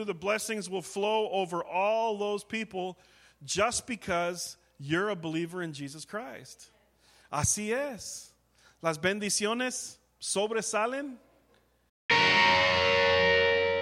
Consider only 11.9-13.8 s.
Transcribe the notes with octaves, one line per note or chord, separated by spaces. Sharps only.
A#4 C#5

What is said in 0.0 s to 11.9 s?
The blessings will flow over all those people just because you're a believer in Jesus Christ. Así es. Las bendiciones sobresalen